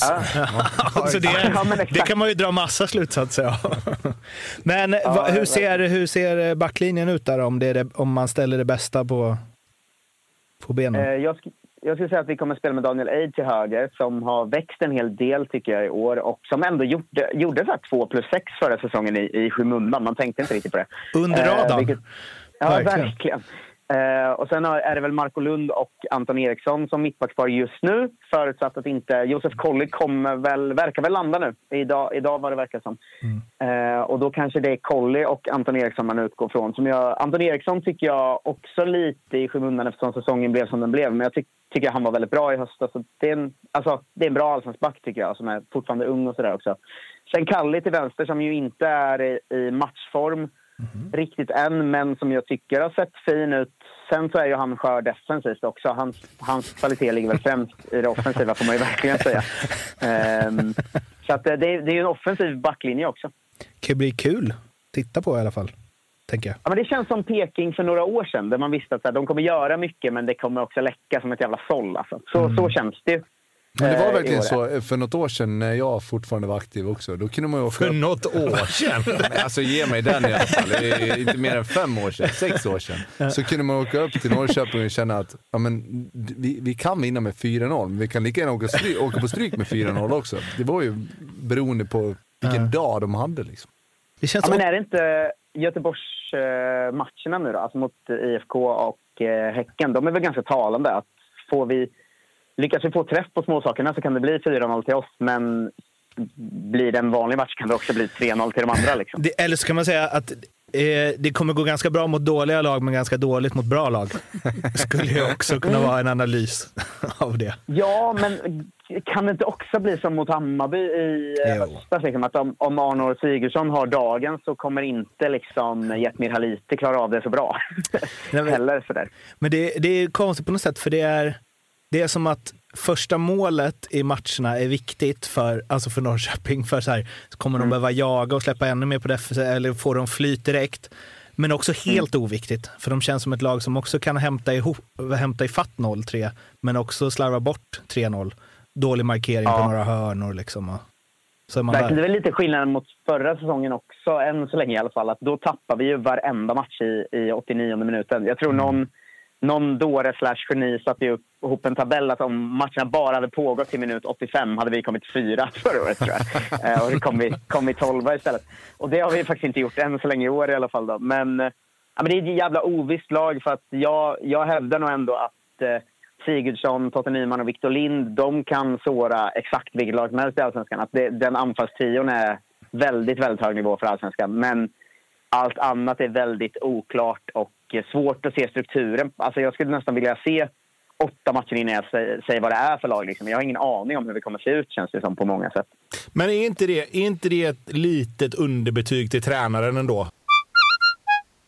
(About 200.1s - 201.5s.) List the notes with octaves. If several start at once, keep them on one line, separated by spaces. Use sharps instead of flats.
D6
F6
D6
F6
F6
G#5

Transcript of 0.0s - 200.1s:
Ja. alltså det, det, kan man ju dra massa slutsatser av. Men ja, va, hur, ser, hur ser backlinjen ut där om, det det, om man ställer det bästa på, på benen? Eh, jag, jag skulle säga att vi kommer spela med Daniel Eid till höger som har växt en hel del tycker jag i år och som ändå gjorde, gjorde så här 2 plus 6 förra säsongen i, i skymundan. Man tänkte inte riktigt på det. Under radarn. Eh, vilket, ja, Verkligen. verkligen. Eh, och sen är det väl Marco Lund och Anton Eriksson som mittbackspar just nu. Förutsatt att inte... Josef Colley kommer väl, verkar väl landa nu. Idag, idag var det verkar som. Eh, och då kanske det är Colley och Anton Eriksson man utgår från. Som jag, Anton Eriksson tycker jag också lite i skymundan eftersom säsongen blev som den blev. Men jag tyck, tycker han var väldigt bra i höstas. Så det, är en, alltså, det är en bra allsvensk back tycker jag som är fortfarande ung och sådär också. Sen Kalle till vänster som ju inte är i, i matchform riktigt än, men som jag tycker har sett fin ut. Sen så är ju han skör defensivt också. Hans, hans kvalitet ligger väl främst i det offensiva får man ju verkligen säga. Ehm, så att det, det är det ju en offensiv backlinje också. kan ju bli kul att titta på i alla fall. Tänker jag. Ja, men det känns som Peking för några år sedan där man visste att här, de kommer göra mycket men det kommer också läcka som ett jävla såll. Alltså. Så, så känns det ju. Men det var eh, verkligen så eh, för något år sedan när jag fortfarande var aktiv också. Då kunde man ju åka För upp. något år sedan. Alltså ge mig den i alla fall. Det är inte mer än fem år sedan, sex år sedan. Så kunde man åka upp till Norrköping och känna att ja, men, vi, vi kan vinna med 4-0, men vi kan lika gärna åka, stry, åka på stryk med 4-0 också. Det var ju beroende på vilken dag de hade liksom. Det känns Ja, som men är det inte Göteborgsmatcherna nu då, alltså mot IFK och eh, Häcken, de är väl ganska talande. Att får vi, lyckas vi få träff på småsakerna så kan det bli 4-0 till oss, men blir det en vanlig match kan det också bli 3-0 till de andra. Liksom. Det, eller så kan man säga att eh, det kommer gå ganska bra mot dåliga lag, men ganska dåligt mot bra lag. Skulle ju också kunna vara en analys av det. Ja, men kan det inte också bli som mot Hammarby i eh, höstas? Liksom, att om, om Arnor Sigurdsson har dagen så kommer inte liksom Jetmir Haliti klara av det så bra. Nej, men- Heller sådär. Men det, det är konstigt på något sätt, för det är, det är som att första målet i matcherna är viktigt för, alltså för Norrköping. För så här, så kommer de behöva jaga och släppa ännu mer på defensiv, eller få dem flyt direkt. Men också helt oviktigt, för de känns som ett lag som också kan hämta, ihop, hämta ifatt 0-3, men också slarva bort 3-0. Dålig markering på Ja. några hörnor liksom. Så är man Verkligen, det är väl lite skillnad mot förra säsongen också, än så länge i alla fall. Att då tappar vi ju varenda match i, i 89 minuten. Jag tror någon, någon dåre slash geni satte upp ihop en tabell att om matcherna bara hade pågått till minut 85 hade vi kommit fyra förra året tror jag. Eh, och då kom vi, kom vi tolva istället. Och det har vi faktiskt inte gjort än så länge i år i alla fall. Då. Men, eh, ja, men det är ett jävla ovisst lag för att jag, jag hävdar nog ändå att eh, Sigurdsson, Totte Nyman och Victor Lind, de kan såra exakt vilket lag som helst i Allsvenskan. Att det, den anfallstrion är väldigt, väldigt hög nivå för Allsvenskan. Men allt annat är väldigt oklart och eh, svårt att se strukturen. Alltså jag skulle nästan vilja se åtta matcher innan jag säger, vad det är för lag. Liksom. Jag har ingen aning om hur det kommer se ut, känns det som, på många sätt. Men är inte, det, är inte det ett litet underbetyg till tränaren ändå?